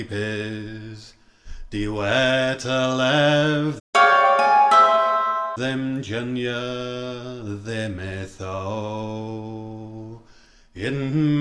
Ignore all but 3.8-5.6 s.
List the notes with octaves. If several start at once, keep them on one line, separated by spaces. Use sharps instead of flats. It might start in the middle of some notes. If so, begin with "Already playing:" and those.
C#5 D5 F5 G5
G#5
C5 E5